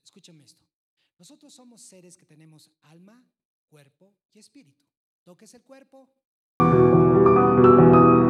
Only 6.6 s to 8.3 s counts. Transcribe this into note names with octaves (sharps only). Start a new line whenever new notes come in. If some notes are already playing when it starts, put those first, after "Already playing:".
Already playing: E2 B2 G3 B3 C#6 D6
B2
E2
G3
D6
B3 D#6
B2
E6
E2
D#6
G3